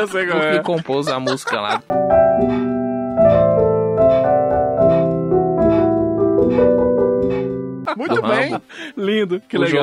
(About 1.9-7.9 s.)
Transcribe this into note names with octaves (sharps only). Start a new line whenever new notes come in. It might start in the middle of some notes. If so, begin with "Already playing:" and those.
Already playing: C3 F#3 D5 F#5
E5 G5
B2 G3
A2 E3 G3 E5
D5
C5 E5
A4 C5
C3 G3 C5 E5
D5 F#5
D5 F#5
C3 E3 G3 C5 E5
F#4
A2 G3 E4
F#4
F#4
E4 G4
B2 F#3 G4 B4
B4 D5
B4 D5
G4 B4
C3 F#3